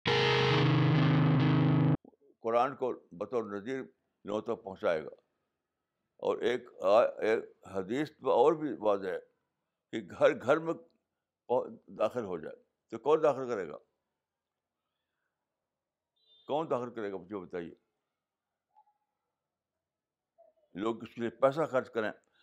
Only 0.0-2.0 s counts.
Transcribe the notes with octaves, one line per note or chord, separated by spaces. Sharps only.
C3 G#4 A#4
D#3
C3
D#3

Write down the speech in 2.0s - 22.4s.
قرآن کو بطور نظیر لوگوں تک پہنچائے گا اور ایک حدیث اور بھی واضح ہے کہ گھر گھر میں داخل ہو جائے تو کون داخل کرے گا کون داخل کرے گا مجھے بتائیے لوگ اس کے لیے پیسہ خرچ کریں